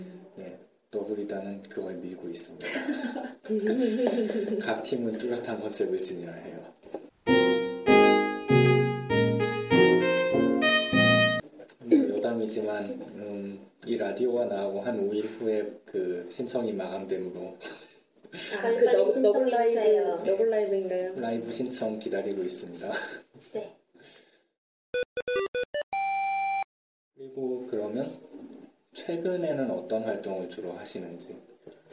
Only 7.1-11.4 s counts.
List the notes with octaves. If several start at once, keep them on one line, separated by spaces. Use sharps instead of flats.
F#3 C4 F4 A#4
G#3 C4 D#4 F#4 G#4 A#4
C3 F#3 A#3 G#4
A#2 G#3 C#4 G#4 A#4
G#4
F3 C4 D#4 F#4 A#4
C5
A#3 C#4 F4 G#4 C5
D#5
A#2 F3 G#3 C4 D#5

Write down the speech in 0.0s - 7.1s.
예, 너브리다는 그걸 밀고 있습니다. 각 팀은 뚜렷한 컨셉을 지녀야 해요.